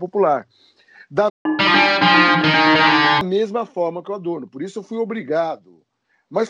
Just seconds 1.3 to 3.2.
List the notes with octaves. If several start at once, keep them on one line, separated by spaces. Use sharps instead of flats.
D#4
G3
F3
G3 D4
F3 D4
D#4
D4
D#3 D#4
D4
D#4
D#3 D4
D3
D#4
D4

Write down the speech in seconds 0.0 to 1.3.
popular da